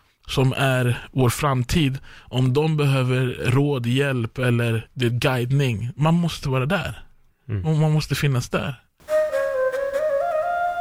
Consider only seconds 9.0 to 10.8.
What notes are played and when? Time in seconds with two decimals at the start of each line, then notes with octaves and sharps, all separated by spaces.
9.09 D#5
9.32 C#5
9.54 C5
9.72 C5
9.76 C#5
9.93 C#5
9.99 D#5
10.10 C#5
10.21 F5
10.32 D#5
10.42 F5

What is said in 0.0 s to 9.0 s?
som är vår framtid, om de behöver råd, hjälp eller det, guidning, man måste vara där. Mm. Man måste finnas där.